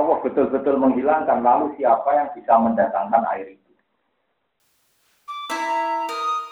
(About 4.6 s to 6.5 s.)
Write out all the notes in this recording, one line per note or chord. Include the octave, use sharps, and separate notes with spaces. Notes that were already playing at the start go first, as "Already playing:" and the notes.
D6
E4 E5 A#5
A#4 D#6